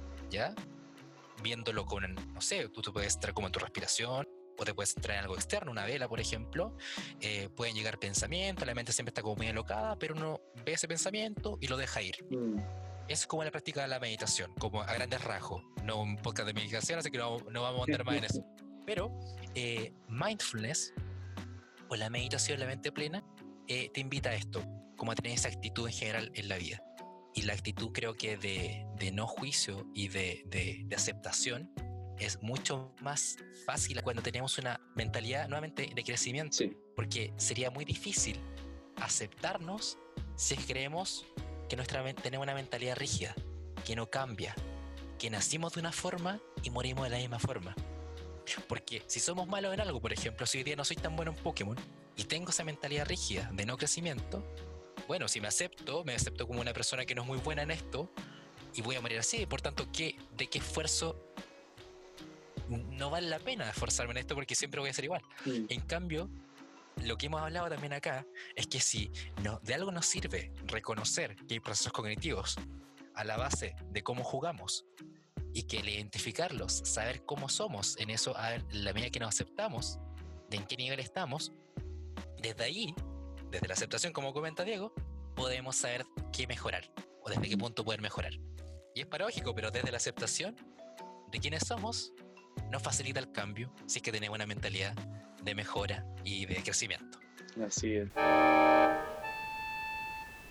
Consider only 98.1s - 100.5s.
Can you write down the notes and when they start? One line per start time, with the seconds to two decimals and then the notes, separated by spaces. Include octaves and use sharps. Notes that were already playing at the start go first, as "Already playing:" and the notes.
98.17 D#2 D#4 A4 D5 G5 G#5
99.23 A5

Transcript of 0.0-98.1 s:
¿ya? viéndolo con, no sé, tú te puedes entrar como en tu respiración, o te puedes entrar en algo externo, una vela, por ejemplo. Eh, pueden llegar pensamientos, la mente siempre está como muy alocada, pero uno ve ese pensamiento y lo deja ir. Mm. Es como la práctica de la meditación, como a grandes rasgos. No un podcast de meditación, así que no, no vamos a andar más en eso. Pero eh, mindfulness o la meditación, la mente plena, eh, te invita a esto, como a tener esa actitud en general en la vida y la actitud creo que de, de no juicio y de, de, aceptación es mucho más fácil cuando tenemos una mentalidad nuevamente de crecimiento, porque sería muy difícil aceptarnos si creemos que nuestra tenemos una mentalidad rígida, que no cambia, que nacimos de una forma y morimos de la misma forma. Porque si somos malos en algo, por ejemplo, si hoy día no soy tan bueno en Pokémon y tengo esa mentalidad rígida de no crecimiento, bueno, si me acepto, me acepto como una persona que no es muy buena en esto y voy a morir así. Por tanto, ¿qué, ¿de qué esfuerzo? No vale la pena esforzarme en esto porque siempre voy a ser igual. En cambio, lo que hemos hablado también acá es que si no, de algo nos sirve reconocer que hay procesos cognitivos a la base de cómo jugamos y que el identificarlos, saber cómo somos en eso, a la medida que nos aceptamos, de en qué nivel estamos, desde ahí desde la aceptación, como comenta Diego, podemos saber qué mejorar o desde qué punto poder mejorar. Y es paradójico, pero desde la aceptación de quiénes somos, nos facilita el cambio si es que tenemos una mentalidad de mejora y de crecimiento. Así es.